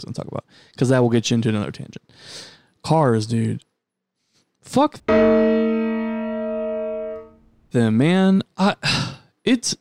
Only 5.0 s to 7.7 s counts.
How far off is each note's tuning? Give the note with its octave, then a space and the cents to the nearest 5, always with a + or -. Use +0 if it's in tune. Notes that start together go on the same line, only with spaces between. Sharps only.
A3 +40 D#4 +30